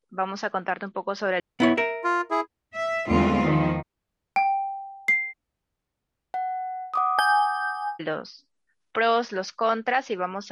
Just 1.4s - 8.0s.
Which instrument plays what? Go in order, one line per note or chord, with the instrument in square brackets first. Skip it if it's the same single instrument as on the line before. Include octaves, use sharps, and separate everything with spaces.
[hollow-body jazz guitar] B3 E4 C#5
A#4 E5
[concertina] F4
E4 G#4
[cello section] E5
E2 D3 G3 G#3 C4 F4
D#3 F3
[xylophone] G5
C7
[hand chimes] F#5
F#5 D6 D#6
[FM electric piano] G#5 G6